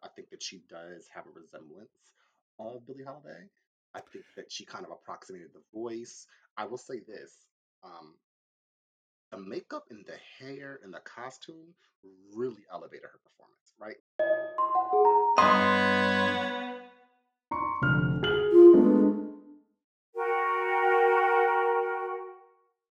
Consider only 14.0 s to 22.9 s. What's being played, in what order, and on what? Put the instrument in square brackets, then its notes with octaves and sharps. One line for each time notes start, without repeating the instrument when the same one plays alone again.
[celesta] D#5
D#5
C6
F#5
G#4
A#5
[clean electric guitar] G2 D#5 [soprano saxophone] B3 [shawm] C#5 [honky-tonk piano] C6
[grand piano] A#5 C6 C#6
F1 D3 F6
G#4 F6 F#7
[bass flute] F4
[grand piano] G#3 A3 B3 [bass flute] D4
[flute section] F#4 A#4 G5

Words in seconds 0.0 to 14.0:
I think that she does have a resemblance of Billie Holiday. I think that she kind of approximated the voice. I will say this. Um, the makeup and the hair and the costume really elevated her performance, right?